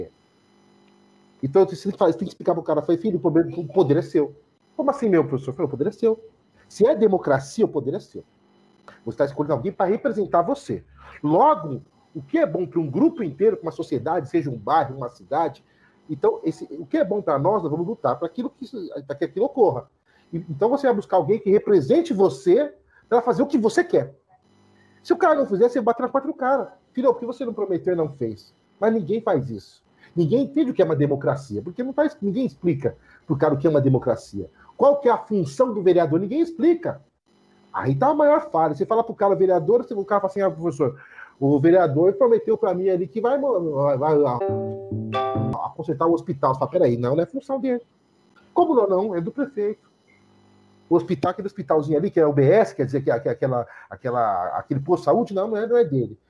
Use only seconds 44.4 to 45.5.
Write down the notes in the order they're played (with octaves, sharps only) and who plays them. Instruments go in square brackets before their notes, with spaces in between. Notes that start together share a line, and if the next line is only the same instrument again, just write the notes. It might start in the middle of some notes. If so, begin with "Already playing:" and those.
Already playing: [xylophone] G4 D5 G5
[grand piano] A2
A2
[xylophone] G4 C5 E5 G5 D6
[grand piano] A2 C3